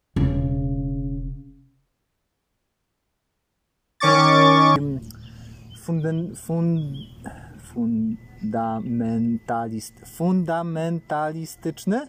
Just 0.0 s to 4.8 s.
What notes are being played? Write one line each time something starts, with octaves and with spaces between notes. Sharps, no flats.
E1 C#3
D#3 C#4 C#6 D6 A6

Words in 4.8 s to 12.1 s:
mm, funden, fun, fun, fundamentalist, fundamentalistyczny,